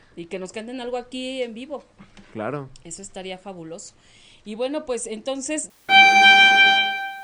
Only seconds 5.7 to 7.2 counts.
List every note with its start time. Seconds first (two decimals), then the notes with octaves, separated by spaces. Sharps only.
5.91 G5